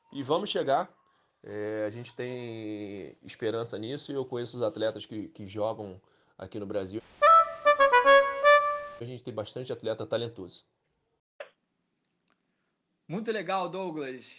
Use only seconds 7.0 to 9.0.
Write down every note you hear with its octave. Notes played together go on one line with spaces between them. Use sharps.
D5
E5
D5
C#5
B4
C#5
D5